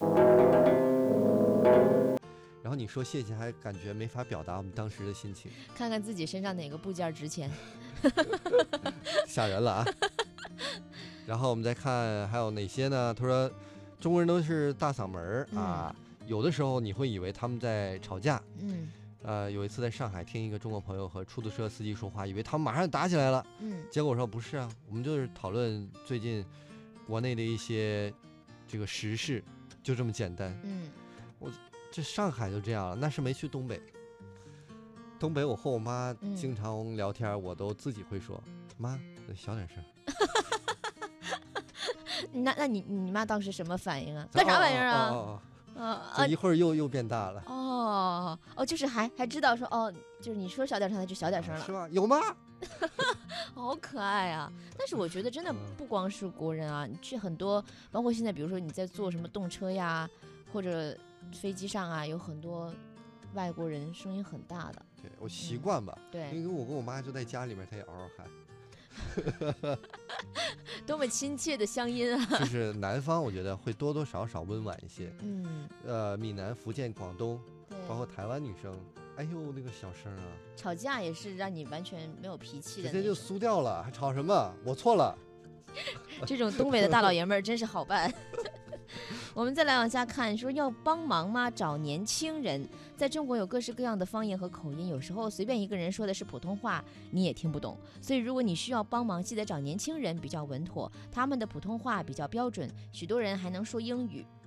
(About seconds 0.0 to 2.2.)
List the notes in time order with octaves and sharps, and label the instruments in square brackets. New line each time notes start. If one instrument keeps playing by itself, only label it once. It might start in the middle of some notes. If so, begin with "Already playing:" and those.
Already playing: [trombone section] G#1 G#2 E3
[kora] B2
C3
B2
C3
[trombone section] A1 A2 E3 G#3 B3
[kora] B2
C3